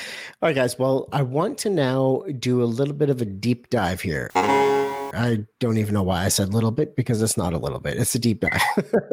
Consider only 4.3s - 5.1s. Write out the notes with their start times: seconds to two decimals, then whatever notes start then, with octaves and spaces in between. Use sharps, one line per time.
4.36 F#2
4.42 G#2
4.48 C#3